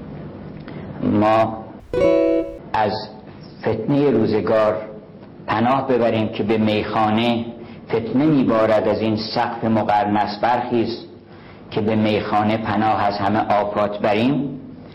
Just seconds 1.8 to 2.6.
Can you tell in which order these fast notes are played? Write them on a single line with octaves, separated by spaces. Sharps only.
B4 F#4 C#5 E4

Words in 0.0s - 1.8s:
ما